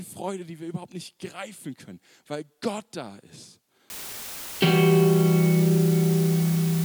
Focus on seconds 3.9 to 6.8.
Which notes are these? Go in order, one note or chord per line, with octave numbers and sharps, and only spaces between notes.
E3 G3 F#4 G4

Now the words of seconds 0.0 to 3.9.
Freude, die wir überhaupt nicht greifen können, weil Gott da ist.